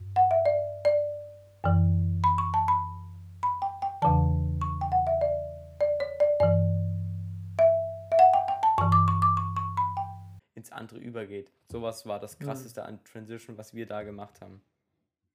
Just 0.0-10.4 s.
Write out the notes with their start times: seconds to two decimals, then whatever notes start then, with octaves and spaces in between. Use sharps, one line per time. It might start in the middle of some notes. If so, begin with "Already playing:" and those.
Already playing: G2
0.16 F#5
0.31 E5
0.46 D5
0.85 D5
1.64 F#2 E3
2.24 B5
2.38 C#6
2.54 A5
2.68 B5
3.43 B5
3.62 G5
3.82 G5
4.02 E2 C#3 E3 A5
4.61 C#6
4.81 G5
4.92 F#5
5.07 E5
5.21 D5
5.81 D5
6.00 C#5
6.20 D5
6.40 G2 E3 D5
7.59 E5
8.12 E5
8.19 F#5
8.34 G5
8.48 G5
8.63 A5
8.78 G2 E3 C#6
8.92 D6
9.08 C#6
9.22 D6
9.37 C#6
9.56 C#6
9.77 B5
9.97 G5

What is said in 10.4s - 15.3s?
ins andere übergeht. Sowas war das krasseste an Transition, was wir da gemacht haben.